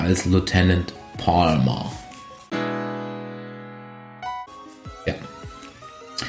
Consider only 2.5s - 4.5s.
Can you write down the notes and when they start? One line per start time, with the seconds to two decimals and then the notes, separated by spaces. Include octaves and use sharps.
2.52 B2 G#3 D4 E4
4.22 F#5 B5